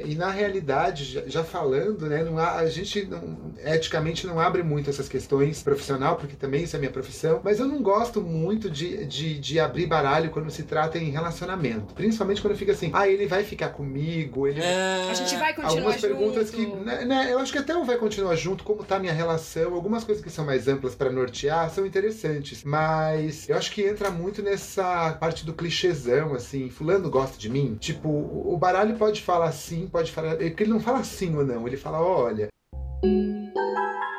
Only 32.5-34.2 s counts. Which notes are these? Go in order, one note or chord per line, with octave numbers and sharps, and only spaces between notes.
C2
G#3 F#4
G4 B4 A5 A#5 G6
G#5 A5 B5 E6 G#6
A#5 C6 F6 G#6 A6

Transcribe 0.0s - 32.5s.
e na realidade, já falando, né, não há, a gente não, eticamente não abre muito essas questões profissional, porque também isso é minha profissão, mas eu não gosto muito de, de, de abrir baralho quando se trata em relacionamento, principalmente quando fica assim, ah, ele vai ficar comigo, ele... É... A gente vai continuar Algumas junto. perguntas que, né, né, eu acho que até um vai continuar junto, como tá a minha relação, algumas coisas que são mais amplas para nortear são interessantes, mas eu acho que entra muito nessa parte do clichêzão, assim, fulano gosta de mim, tipo, o baralho pode falar sim, pode falar, porque ele não fala sim ou não, ele fala, olha,